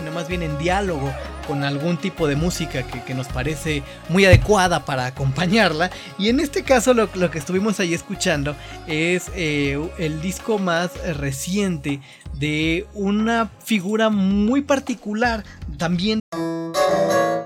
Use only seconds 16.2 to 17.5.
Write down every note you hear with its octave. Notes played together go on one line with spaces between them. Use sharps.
E3
C4 D4 F#4 G#4 C5 C#5
E2 G2 E3
A1 A#3 B4 C#5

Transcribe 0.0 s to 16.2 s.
sino más bien en diálogo con algún tipo de música que, nos parece muy adecuada para acompañarla. Y en este caso lo, que estuvimos ahí escuchando es eh, el disco más reciente de una figura muy particular también